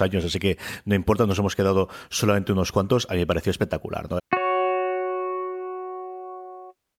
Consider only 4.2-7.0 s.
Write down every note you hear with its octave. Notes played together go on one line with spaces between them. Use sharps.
F#4 C#5